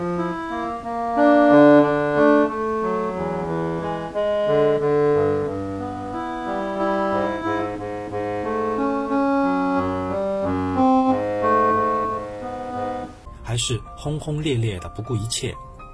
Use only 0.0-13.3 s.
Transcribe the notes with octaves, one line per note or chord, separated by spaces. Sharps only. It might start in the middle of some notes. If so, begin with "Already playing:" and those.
Already playing: F3
E4
A#3
A#3
D4
D3
D4
A3
A3
F#3
E2
E3
G#3
G#3
D3
D3
G2
G2
B3
E4
G3
E4
G#2
G#2
G#2
G#2
A3
C#4
C#4
F#3
F#2
G3
F#2
C4
G#2
A3
G#2
G#2
B3
G#2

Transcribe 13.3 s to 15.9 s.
还是轰轰烈烈的不顾一切，